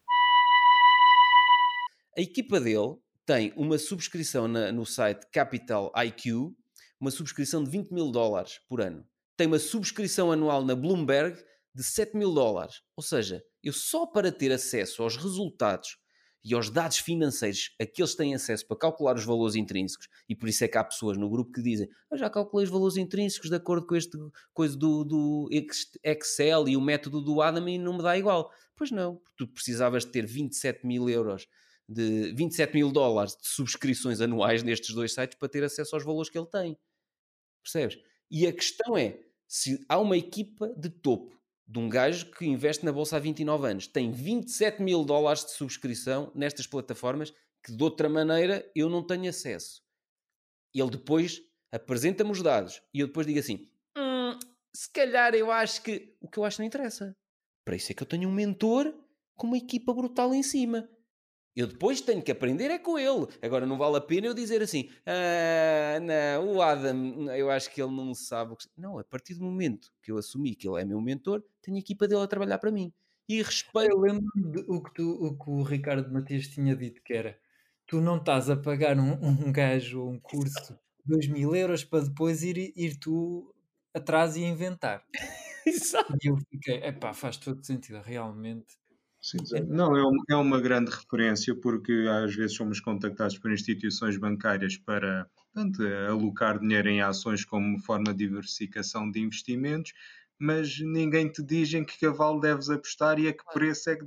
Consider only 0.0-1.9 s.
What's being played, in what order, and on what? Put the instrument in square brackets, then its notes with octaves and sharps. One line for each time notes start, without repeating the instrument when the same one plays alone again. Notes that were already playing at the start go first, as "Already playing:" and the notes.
[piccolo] B5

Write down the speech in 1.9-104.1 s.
a equipa dele tem uma subscrição na, no site Capital IQ, uma subscrição de 20 mil dólares por ano. Tem uma subscrição anual na Bloomberg de 7 mil dólares. Ou seja, eu só para ter acesso aos resultados e aos dados financeiros a que eles têm acesso para calcular os valores intrínsecos, e por isso é que há pessoas no grupo que dizem ah, já calculei os valores intrínsecos de acordo com este coisa do, do Excel e o método do Adam e não me dá igual. Pois não, porque tu precisavas de ter 27 mil euros de 27 mil dólares de subscrições anuais nestes dois sites para ter acesso aos valores que ele tem. Percebes? E a questão é, se há uma equipa de topo de um gajo que investe na bolsa há 29 anos, tem 27 mil dólares de subscrição nestas plataformas que de outra maneira eu não tenho acesso. Ele depois apresenta-me os dados e eu depois digo assim: hum, se calhar eu acho que o que eu acho não interessa. Para isso é que eu tenho um mentor com uma equipa brutal em cima. Eu depois tenho que aprender é com ele. Agora não vale a pena eu dizer assim: ah, não, o Adam, eu acho que ele não sabe. Não, a partir do momento que eu assumi que ele é meu mentor, tenho a equipa dele a trabalhar para mim. E respeito. Eu lembro o que, tu, o que o Ricardo Matias tinha dito, que era tu não estás a pagar um, um gajo um curso de 2 mil euros para depois ir, ir tu atrás e inventar. Exato. E eu fiquei, epá, faz todo sentido, realmente não, é uma, é uma grande referência porque às vezes somos contactados por instituições bancárias para portanto, alocar dinheiro em ações como forma de diversificação de investimentos, mas ninguém te diz em que cavalo deves apostar e a que preço é que